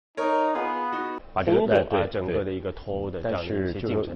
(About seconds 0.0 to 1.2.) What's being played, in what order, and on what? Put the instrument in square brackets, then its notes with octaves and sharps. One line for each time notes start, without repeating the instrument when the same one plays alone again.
[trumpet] D#4 [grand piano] A#4 C#5
[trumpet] B3 [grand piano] F4 G#4
[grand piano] D#4 F#4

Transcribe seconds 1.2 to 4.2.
把这个对整个的一个脱欧的这样一些进程。